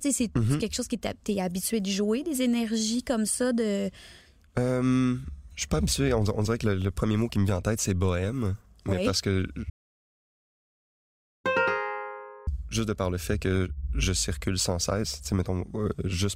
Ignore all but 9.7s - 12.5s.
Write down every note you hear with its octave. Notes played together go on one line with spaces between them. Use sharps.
C5
A#4
G#4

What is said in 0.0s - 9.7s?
Tu sais, C'est Mhm. quelque chose que tu es habitué de jouer, des énergies comme ça. de Euh, je suis pas habitué. On, on dirait que le, le premier mot qui me vient en tête, c'est bohème. Mais Oui. parce que,